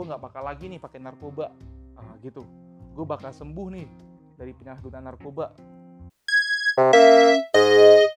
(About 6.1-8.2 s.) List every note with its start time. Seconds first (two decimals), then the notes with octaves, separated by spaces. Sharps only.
6.28 G#6
6.77 C3
6.93 A#3 C#4 E5
7.54 G#2 G#4 D#5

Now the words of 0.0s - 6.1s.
nggak bakal lagi nih pakai narkoba ah, gitu gue bakal sembuh nih dari penyalahgunaan narkoba